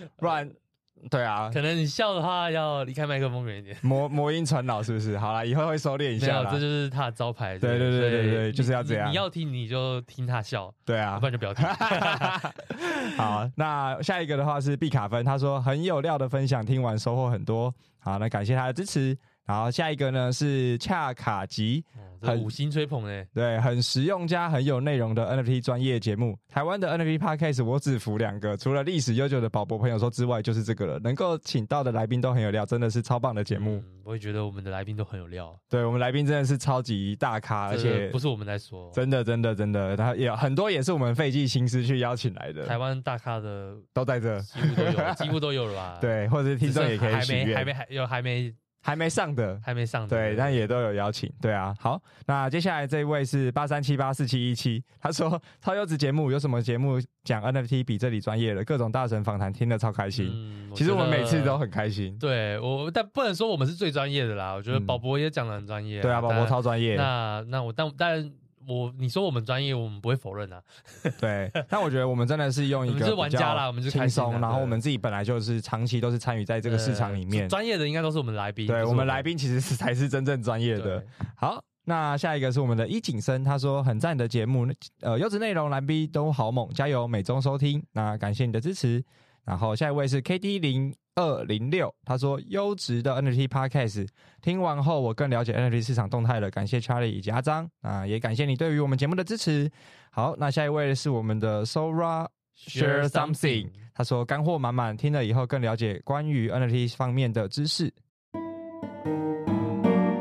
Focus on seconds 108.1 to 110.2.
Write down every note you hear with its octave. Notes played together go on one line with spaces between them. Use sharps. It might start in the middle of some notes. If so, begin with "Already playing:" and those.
E4
D4
D#3
D#2 A2 G3 E4 G#5
F#3 A#3 D4 F#4 A#4 D5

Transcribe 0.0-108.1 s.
不然对啊，可能你笑的话要离开麦克风远一点，魔魔音传脑是不是？好了，以后会收敛一下啦。这就是他的招牌。对对对对对，就是要这样。你要听你就听他笑，对啊，不然就不要听。好，那下一个的话是毕卡芬，他说很有料的分享，听完收获很多。好，那感谢他的支持。然后下一个呢是恰卡吉，很五星吹捧诶，对，很实用加很有内容的 NFT 专业节目。台湾的 NFT Podcast 我只服两个，除了历史悠久的宝博朋友说之外，就是这个了。能够请到的来宾都很有料，真的是超棒的节目。嗯，我也觉得我们的来宾都很有料，对，我们来宾真的是超级大咖，而且不是我们在说，真的真的真的，他也很多也是我们费尽心思去邀请来的。台湾大咖的都在这，几乎都有，几乎都有了吧？对，或者是听众也可以还没还没还有还没。还没上的，还没上的，对，但也都有邀请，对啊。好，那接下来这一位是八三七八四七一七，他说 超优质节目，有什么节目讲 NFT 比这里专业的？各种大神访谈听得超开心。嗯，其实我们每次都很开心。对我，但不能说我们是最专业的啦。我觉得宝博也讲得很专业，对啊，宝博超专业。那那我但但。我你说我们专业，我们不会否认啊。对，但我觉得我们真的是用一个比较轻松，玩家啦，我们是轻松，然后我们自己本来就是长期都是参与在这个市场里面。专业的应该都是我们来宾，对，我们来宾其实是才是真正专业的。好，那下一个是我们的一景生，他说很赞的节目，呃，优质内容，蓝 B 都好猛，加油，每周收听。那感谢你的支持。然后下一位是 K D 零。二零六，他说优质的 NFT Podcast 听完后，我更了解 NFT 市场动态了。感谢 Charlie 以及阿张啊，也感谢你对于我们节目的支持。好，那下一位是我们的 Sora Share Something，他说干货满满，听了以后更了解关于 NFT 方面的知识。